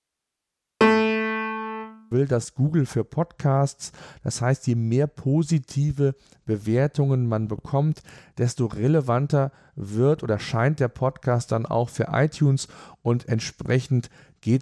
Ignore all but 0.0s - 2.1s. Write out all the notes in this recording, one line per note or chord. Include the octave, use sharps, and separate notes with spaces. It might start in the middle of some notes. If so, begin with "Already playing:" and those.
A3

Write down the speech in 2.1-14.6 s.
will, das Google für Podcasts. Das heißt, je mehr positive Bewertungen man bekommt, desto relevanter wird oder scheint der Podcast dann auch für iTunes und entsprechend geht